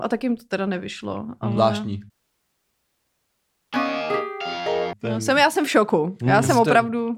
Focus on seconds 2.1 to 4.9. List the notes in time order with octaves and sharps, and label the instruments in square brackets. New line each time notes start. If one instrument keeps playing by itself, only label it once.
[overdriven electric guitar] A#3 D#5 [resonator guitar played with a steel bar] B3 C#4 F5 [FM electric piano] G#5 D6
[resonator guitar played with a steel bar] G4 G#4 [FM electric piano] G5
[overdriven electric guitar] F2 F5
[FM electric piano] G#4 A#4 [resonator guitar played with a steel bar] D#5